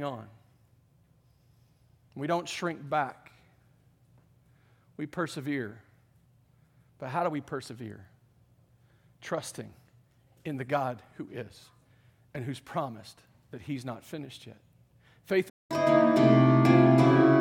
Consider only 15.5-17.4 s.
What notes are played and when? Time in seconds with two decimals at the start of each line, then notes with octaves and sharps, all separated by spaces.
15.71 E4 C5 D#5
15.87 E3 A#3 D#4
16.16 C3 A3 C4
16.65 C4 E4 F4 G#5
16.98 C#3 E3 E4 F#4